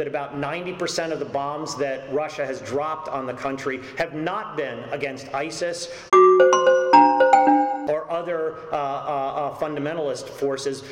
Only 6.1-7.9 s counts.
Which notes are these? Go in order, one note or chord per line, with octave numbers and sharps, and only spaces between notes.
F#4 D6
C5
C6
C5
D4 A#5
C5
G5
D4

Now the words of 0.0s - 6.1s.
that about 90% of the bombs that Russia has dropped on the country have not been against ISIS